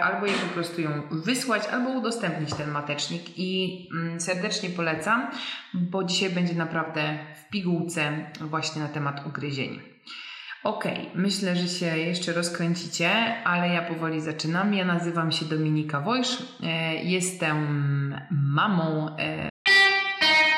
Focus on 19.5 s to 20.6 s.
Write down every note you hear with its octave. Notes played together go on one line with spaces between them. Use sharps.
G4
D#4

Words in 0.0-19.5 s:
albo jej po prostu ją wysłać, albo udostępnić ten matecznik. I mm, serdecznie polecam, bo dzisiaj będzie naprawdę w pigułce właśnie na temat ugryzień. Okej, okay, myślę, że się jeszcze rozkręcicie, ale ja powoli zaczynam. Ja nazywam się Dominika Wojsz. E, jestem mamą